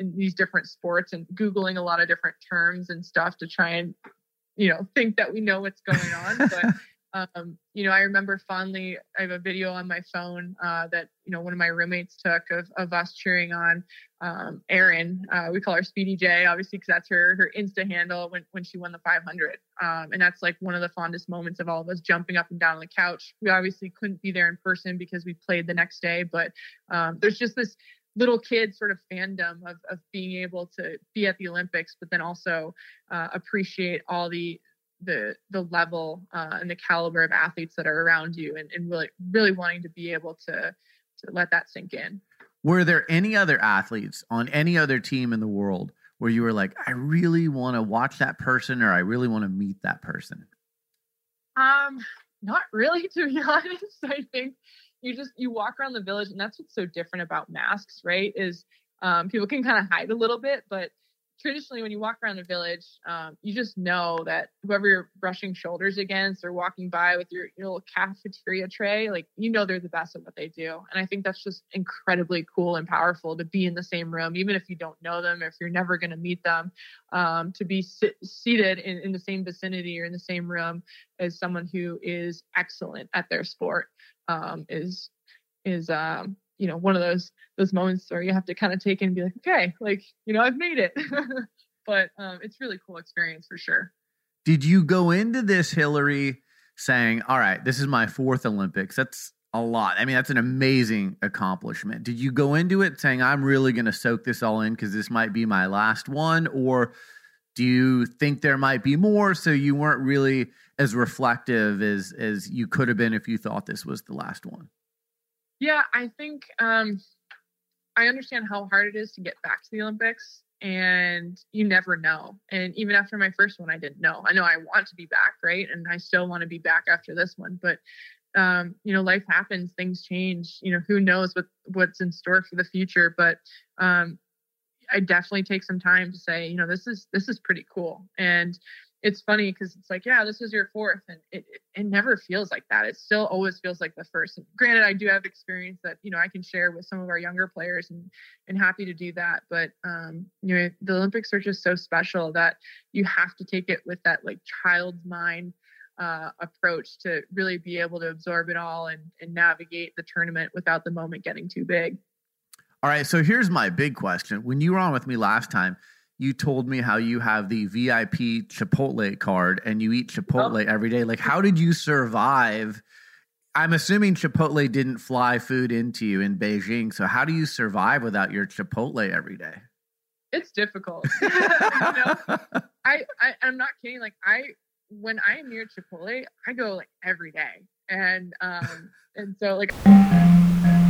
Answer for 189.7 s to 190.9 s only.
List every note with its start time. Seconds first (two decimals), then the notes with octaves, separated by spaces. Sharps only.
189.86 G3
190.11 F3
190.64 F3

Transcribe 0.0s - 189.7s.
in these different sports and googling a lot of different terms and stuff to try and you know think that we know what's going on. But um, you know, I remember fondly, I have a video on my phone uh, that, you know, one of my roommates took of, of us cheering on um, Erin. Uh, we call her Speedy J, obviously, because that's her, her Insta handle when, when she won the 500. Um, and that's like one of the fondest moments of all of us jumping up and down on the couch. We obviously couldn't be there in person because we played the next day, but um, there's just this little kid sort of fandom of, of being able to be at the Olympics, but then also uh, appreciate all the the the level uh, and the caliber of athletes that are around you and, and really really wanting to be able to to let that sink in. Were there any other athletes on any other team in the world where you were like i really want to watch that person or i really want to meet that person um not really to be honest. I think you just you walk around the village and that's what's so different about masks right is um, people can kind of hide a little bit but traditionally when you walk around a village um, you just know that whoever you're brushing shoulders against or walking by with your, your little cafeteria tray like you know they're the best at what they do. And i think that's just incredibly cool and powerful to be in the same room even if you don't know them or if you're never going to meet them um, to be sit, seated in, in the same vicinity or in the same room as someone who is excellent at their sport um, is is um, you know one of those those moments where you have to kind of take and be like okay like you know i've made it. But um, it's really cool experience for sure. Did you go into this hilary saying all right this is my fourth olympics. That's a lot. I mean that's an amazing accomplishment. Did you go into it saying i'm really going to soak this all in because this might be my last one or do you think there might be more so you weren't really as reflective as as you could have been if you thought this was the last one yeah, I think um, I understand how hard it is to get back to the Olympics, and you never know. And even after my first one, I didn't know. I know I want to be back, right? And I still want to be back after this one, but um, you know, life happens, things change. You know, who knows what what's in store for the future? But um, I definitely take some time to say, you know, this is this is pretty cool, and it's funny because it's like, yeah, this is your fourth, and it, it, it never feels like that. It still always feels like the first. And granted, I do have experience that you know I can share with some of our younger players, and and happy to do that. But um, you know, the Olympics are just so special that you have to take it with that like child's mind uh, approach to really be able to absorb it all and and navigate the tournament without the moment getting too big. All right, so here's my big question. When you were on with me last time, you told me how you have the VIP Chipotle card and you eat Chipotle oh. every day. Like, how did you survive? I'm assuming Chipotle didn't fly food into you in Beijing. So, how do you survive without your Chipotle every day? It's difficult. you know? I, I I'm not kidding. Like I when I am near Chipotle, I go like every day, and um and so like